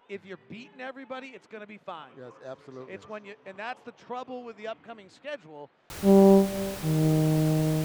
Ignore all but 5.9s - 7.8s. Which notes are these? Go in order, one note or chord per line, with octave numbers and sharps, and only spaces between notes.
G3
D#3